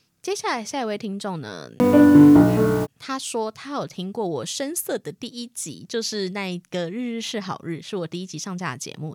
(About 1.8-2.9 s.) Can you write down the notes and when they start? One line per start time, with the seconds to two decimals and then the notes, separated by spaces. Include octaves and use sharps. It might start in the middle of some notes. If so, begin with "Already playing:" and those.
Already playing: G2 B3
1.93 D4
2.14 D3
2.35 B1
2.57 A3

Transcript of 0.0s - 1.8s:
接下来下一位听众呢？